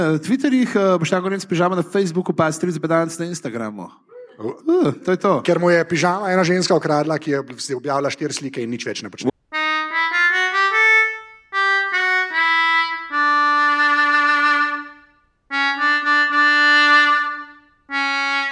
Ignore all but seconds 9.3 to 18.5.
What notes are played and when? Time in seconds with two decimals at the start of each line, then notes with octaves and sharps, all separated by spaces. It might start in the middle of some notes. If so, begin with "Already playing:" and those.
9.53 D#4
9.93 E4
10.13 F4
10.32 F#4
10.53 G4
10.73 A4
11.53 G4
11.93 F#4
12.33 E4
13.12 D4
15.52 C#4
15.79 D4
16.05 D4
16.32 D4
17.92 C#4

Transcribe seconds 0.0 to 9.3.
Twitterjih, uh, boš tako rekel, pižama na Facebooku, pa stric bedanc na Instagramu. Uh, to je to. Ker mu je pižama ena ženska ukradla, ki je objavila štiri slike in nič več ne počne.